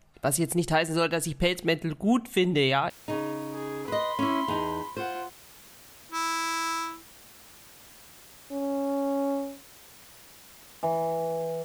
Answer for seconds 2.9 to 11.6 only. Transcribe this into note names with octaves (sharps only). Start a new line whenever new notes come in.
C#3 D#4
G#4
B4 D#5 B5 C6
C#4 E4
E2 D#4
F4 C5 F#5
E4
C#4
E3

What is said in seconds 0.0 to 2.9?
was jetzt nicht heißen soll, dass ich Pelzmäntel gut finde, ja.